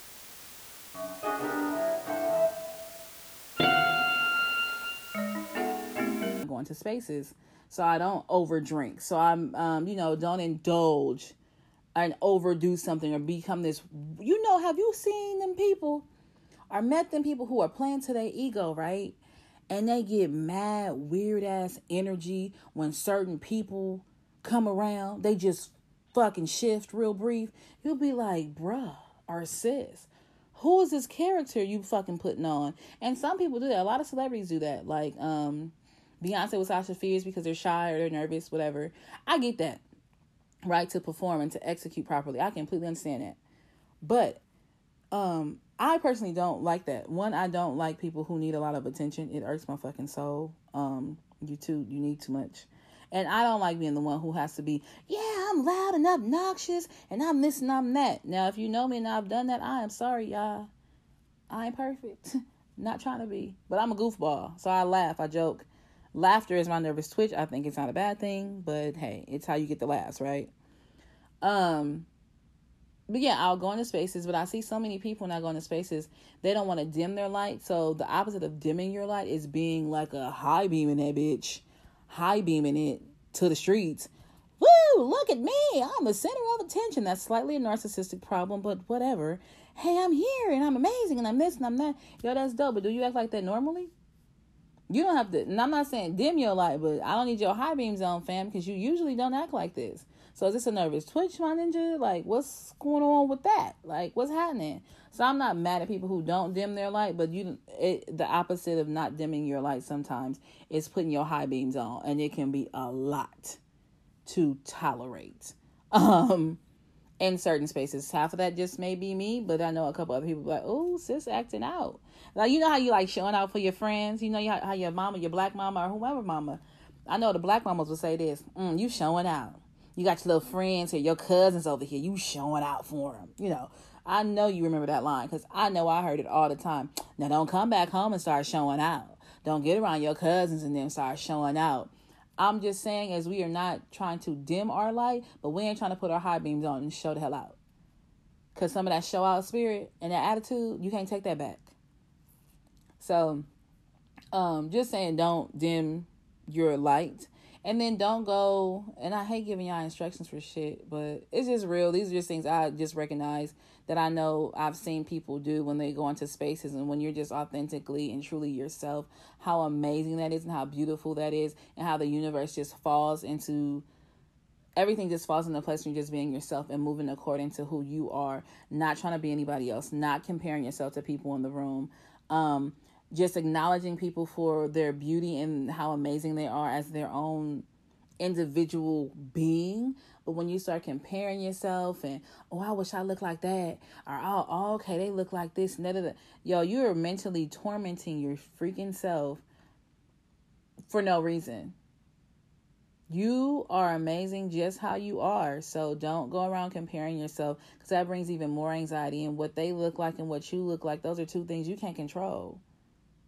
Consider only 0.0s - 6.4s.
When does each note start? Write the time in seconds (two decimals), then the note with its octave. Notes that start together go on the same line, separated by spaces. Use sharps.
0.94 F#2
1.23 C#4 D4 F#4 G#4 D#5
1.39 B3 D4 G4 A#4
1.71 F#3 E4
2.06 G2 C4 E4 A4 F#5
2.29 E2 E5
3.60 F5 F#5 F6
5.15 G#3 D5
5.35 D#4
5.55 B3 F4 G#4 A4 E5 F#5
5.96 A3 B3 C4 E4 G4 D#5
6.21 G3 A#4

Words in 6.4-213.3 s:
go into spaces. So I don't overdrink. So I'm, um, you know, don't indulge and overdo something or become this you know have you seen them people or met them people who are playing to their ego right and they get mad weird ass energy when certain people come around they just fucking shift real brief you'll be like bruh or sis who is this character you fucking putting on and some people do that a lot of celebrities do that like um beyonce with sasha fierce because they're shy or they're nervous whatever i get that right to perform and to execute properly. I completely understand that. But um I personally don't like that. One, I don't like people who need a lot of attention. It irks my fucking soul. Um you too you need too much. And I don't like being the one who has to be, yeah, I'm loud and obnoxious and I'm this and I'm that. Now, if you know me and I've done that, I am sorry, y'all. I ain't perfect. Not trying to be. But I'm a goofball. So I laugh, I joke. Laughter is my nervous twitch. I think it's not a bad thing, but hey, it's how you get the laughs, right? Um, but yeah, I'll go into spaces, but I see so many people when I go into spaces, they don't want to dim their light. So the opposite of dimming your light is being like a high beam in that bitch, high beaming it to the streets. Woo, look at me. I'm the center of attention. That's slightly a narcissistic problem, but whatever. Hey, I'm here and I'm amazing and I'm this and I'm that. Yo, that's dope. But do you act like that normally? You don't have to, and I'm not saying dim your light, but I don't need your high beams on, fam, because you usually don't act like this. So is this a nervous twitch, my ninja? Like, what's going on with that? Like, what's happening? So I'm not mad at people who don't dim their light, but you, it, the opposite of not dimming your light sometimes is putting your high beams on, and it can be a lot to tolerate. Um, in certain spaces. Half of that just may be me, but I know a couple other people like, oh, sis acting out. Like you know how you like showing out for your friends. You know how your mama, your black mama, or whoever mama. I know the black mamas will say this: mm, "You showing out. You got your little friends here, your cousins over here. You showing out for them. You know." I know you remember that line because I know I heard it all the time. Now don't come back home and start showing out. Don't get around your cousins and then start showing out. I'm just saying, as we are not trying to dim our light, but we ain't trying to put our high beams on and show the hell out. Because some of that show out spirit and that attitude, you can't take that back. So, um, just saying, don't dim your light. And then don't go, and I hate giving y'all instructions for shit, but it's just real. These are just things I just recognize that I know I've seen people do when they go into spaces and when you're just authentically and truly yourself, how amazing that is and how beautiful that is and how the universe just falls into everything just falls into place when you're just being yourself and moving according to who you are, not trying to be anybody else, not comparing yourself to people in the room. Um, just acknowledging people for their beauty and how amazing they are as their own individual being. But when you start comparing yourself and oh, I wish I looked like that, or oh, oh okay, they look like this, and that, yo, you're mentally tormenting your freaking self for no reason. You are amazing just how you are. So don't go around comparing yourself because that brings even more anxiety. And what they look like and what you look like, those are two things you can't control